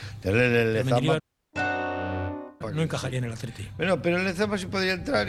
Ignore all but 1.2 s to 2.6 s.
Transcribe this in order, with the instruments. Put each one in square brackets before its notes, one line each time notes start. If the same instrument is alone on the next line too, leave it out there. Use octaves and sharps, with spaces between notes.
[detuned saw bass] F#2 [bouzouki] C4 D#4 F#4 [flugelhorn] D4 [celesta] F#5 F#6 E7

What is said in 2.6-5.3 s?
Para no que- encajaría en el Atleti. Bueno, pero el Lezama sí podría entrar.